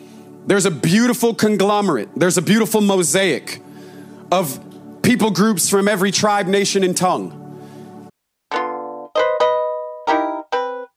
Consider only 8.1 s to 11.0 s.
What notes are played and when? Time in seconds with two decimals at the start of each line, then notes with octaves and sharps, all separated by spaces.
8.51 D3 B3 F4
9.15 B4 C5 D#5
9.40 B4 D#5
10.07 D#4 E4 G4 A#4
10.52 C4 B4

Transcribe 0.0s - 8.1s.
There's a beautiful conglomerate, there's a beautiful mosaic of people groups from every tribe, nation, and tongue.